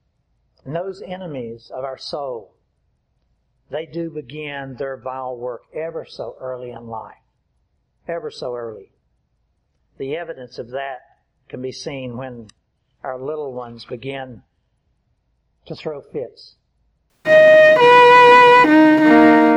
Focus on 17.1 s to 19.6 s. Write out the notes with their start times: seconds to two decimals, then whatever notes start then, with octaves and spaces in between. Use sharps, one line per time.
17.27 D#5
17.80 B4
18.68 D#4
19.02 A#3 D#4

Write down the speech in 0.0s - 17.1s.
And those enemies of our soul, they do begin their vile work ever so early in life. Ever so early. The evidence of that can be seen when our little ones begin to throw fits